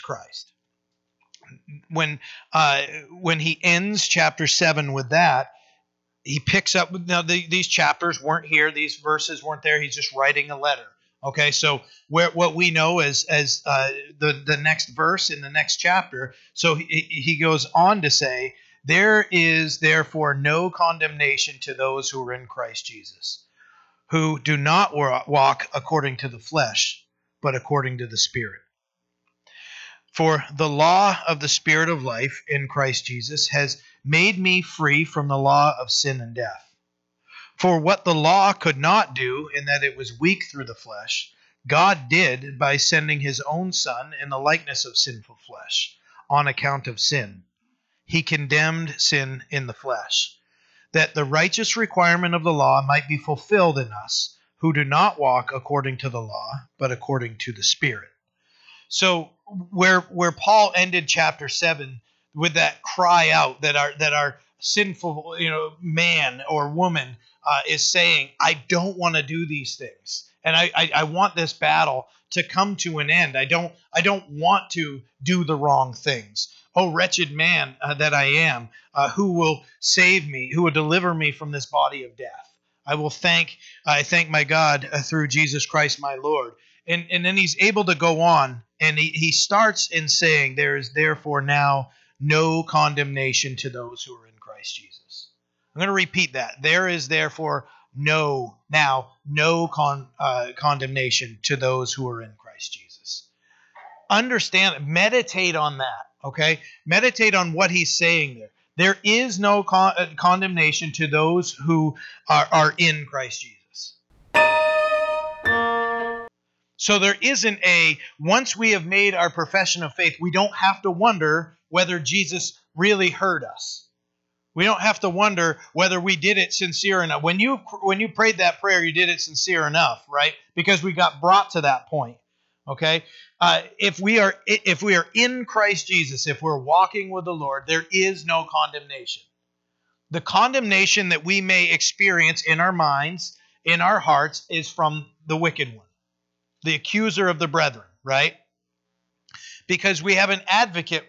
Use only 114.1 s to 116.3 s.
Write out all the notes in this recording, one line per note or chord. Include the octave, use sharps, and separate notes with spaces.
D#5 A#5 A6 D#7
A#3 A6